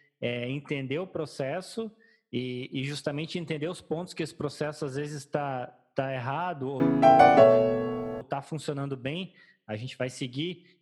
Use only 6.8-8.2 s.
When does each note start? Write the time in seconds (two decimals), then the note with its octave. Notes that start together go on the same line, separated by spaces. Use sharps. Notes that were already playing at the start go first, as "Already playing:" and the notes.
Already playing: C#3 E3 B3
7.02 E5 G5
7.19 D5 F#5
7.37 B2 A3 C#5 E5